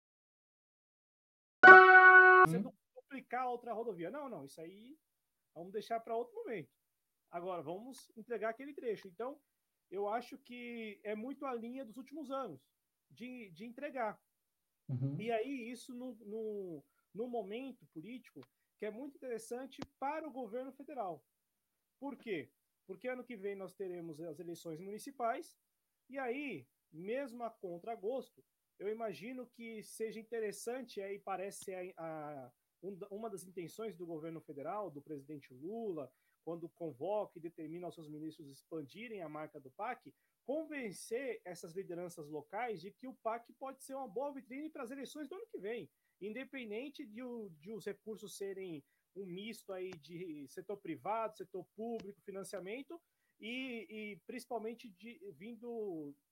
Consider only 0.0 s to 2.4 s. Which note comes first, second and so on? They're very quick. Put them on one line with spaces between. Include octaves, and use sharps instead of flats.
F#5 F#4 E5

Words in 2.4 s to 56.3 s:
você duplicar outra rodovia. Não, não, isso aí vamos deixar para outro momento. Agora, vamos entregar aquele trecho. Então, eu acho que é muito a linha dos últimos anos de, de entregar. Uhum. E aí, isso no, no, no momento político que é muito interessante para o governo federal. Por quê? porque ano que vem nós teremos as eleições municipais, e aí, mesmo a contra-gosto, eu imagino que seja interessante, aí parece a, a, uma das intenções do governo federal, do presidente Lula, quando convoca e determina aos seus ministros expandirem a marca do PAC, convencer essas lideranças locais de que o PAC pode ser uma boa vitrine para as eleições do ano que vem, independente de, de os recursos serem um misto aí de setor privado, setor público, financiamento e, e principalmente de, vindo